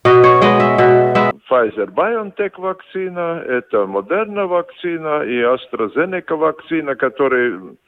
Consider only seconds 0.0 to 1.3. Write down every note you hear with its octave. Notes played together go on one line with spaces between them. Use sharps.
B2 D#5
C#5
G#3 B3 D#5
E5
B2 E5
G#3 B3 E5